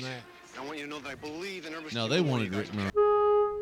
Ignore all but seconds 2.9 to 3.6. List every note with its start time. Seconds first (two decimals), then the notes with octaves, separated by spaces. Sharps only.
2.96 G#4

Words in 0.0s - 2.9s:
that. I want you to know that I believe in every No, they wanted Rick guys.